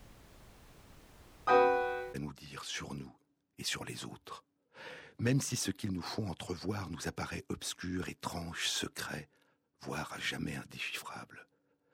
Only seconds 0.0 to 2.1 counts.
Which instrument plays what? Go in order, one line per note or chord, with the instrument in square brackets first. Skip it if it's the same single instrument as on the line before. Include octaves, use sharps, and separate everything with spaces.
[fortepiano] F#4 B4 G5 D#6